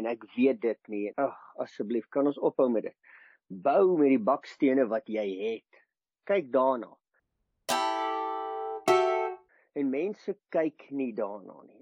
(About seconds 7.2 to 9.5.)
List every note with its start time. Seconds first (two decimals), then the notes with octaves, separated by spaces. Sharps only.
7.69 E4 G4 A4
8.88 F#4 G4 A4 E5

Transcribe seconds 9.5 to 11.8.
En mense kyk nie daarna nie.